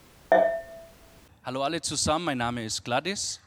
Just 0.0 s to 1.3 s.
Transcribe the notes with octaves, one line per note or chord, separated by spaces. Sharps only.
E5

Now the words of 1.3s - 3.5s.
Hallo alle zusammen, mein Name ist Gladys.